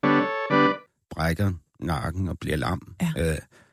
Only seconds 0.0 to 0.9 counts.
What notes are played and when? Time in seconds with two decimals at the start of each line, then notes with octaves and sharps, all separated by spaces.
0.03 D3 G3 B3 D4 A4 C#5
0.50 D3 G3 B3 D4 B4 D5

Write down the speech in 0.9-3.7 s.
brækker nakken og bliver lam. Ja. Øh,